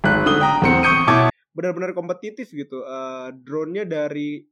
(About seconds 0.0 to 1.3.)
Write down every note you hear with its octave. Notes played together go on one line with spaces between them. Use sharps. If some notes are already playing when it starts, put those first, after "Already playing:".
G#1 F#6
D3 D#6 G7
G5 A#5 D#6
E2 C4 C#7
C#6 D#6 G6 C#7 D#7
B2 E4 C#5 A5 D6 G#6